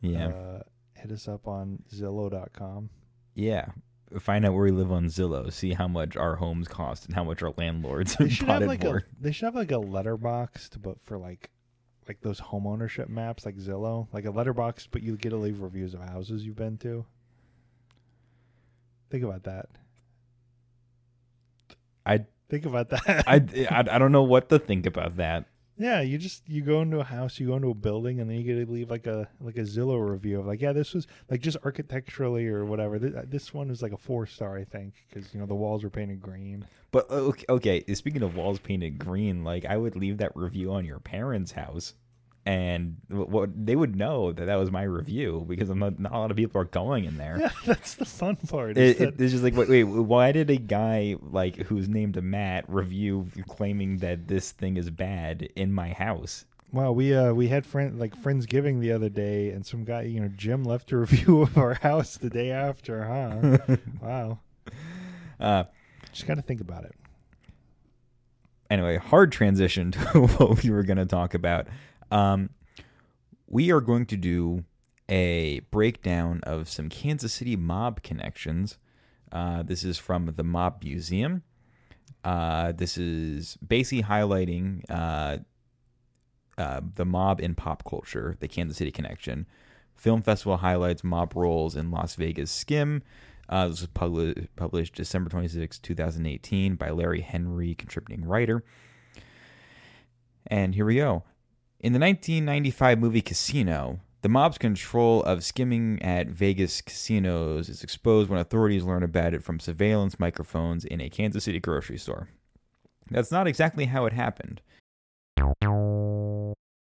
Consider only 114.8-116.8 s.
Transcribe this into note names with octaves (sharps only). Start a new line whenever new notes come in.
C#2
G#2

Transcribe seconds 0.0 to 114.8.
Yeah. Uh, hit us up on Zillow.com. Yeah. Find out where we live on Zillow. See how much our homes cost and how much our landlords They should have like for. a they should have like a letterbox, to, but for like like those home ownership maps, like Zillow, like a letterbox, but you get to leave reviews of houses you've been to. Think about that. I, Think about that. I, I, I don't know what to think about that. Yeah, you just you go into a house, you go into a building, and then you get to leave like a like a Zillow review of like, yeah, this was like just architecturally or whatever. This, this one was like a four star, I think, because you know the walls were painted green. But uh, okay, okay, speaking of walls painted green, like I would leave that review on your parents' house, and what they would know that that was my review because I'm not, not a lot of people are going in there. Yeah, that's the fun part. It, that- it, it's just like, wait, wait, why did a guy like who's named Matt review claiming that this thing is bad in my house? Wow, we uh we had friend like friendsgiving the other day, and some guy, you know, Jim left a review of our house the day after. Huh? wow, Uh, just got to think about it. anyway, hard transition to what we were going to talk about. Um, we are going to do a breakdown of some Kansas City mob connections. Uh, this is from the Mob Museum. Uh, this is basically highlighting uh, uh, the mob in pop culture, the Kansas City connection. Film festival highlights mob roles in Las Vegas Skim. Uh, this was publi- published December 26, 2018, by Larry Henry, contributing writer. And here we go. In the 1995 movie Casino, the mob's control of skimming at Vegas casinos is exposed when authorities learn about it from surveillance microphones in a Kansas City grocery store. That's not exactly how it happened.